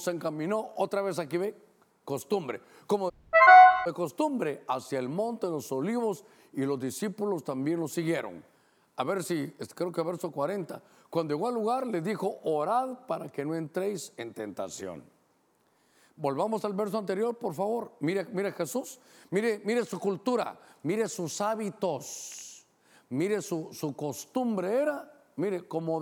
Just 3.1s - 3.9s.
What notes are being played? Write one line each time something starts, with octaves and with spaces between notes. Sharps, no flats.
E5
C6
F#5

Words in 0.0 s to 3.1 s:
se encaminó otra vez aquí ve costumbre, como